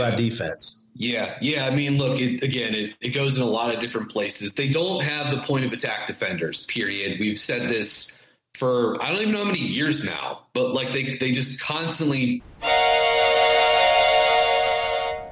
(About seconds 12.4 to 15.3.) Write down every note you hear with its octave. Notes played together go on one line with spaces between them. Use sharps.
A#4 C#5 D#5 F5 F#5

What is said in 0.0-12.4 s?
about defense. Yeah, yeah. I mean, look, it, again, it, it goes in a lot of different places. They don't have the point of attack defenders. Period. We've said this for I don't even know how many years now, but like they they just constantly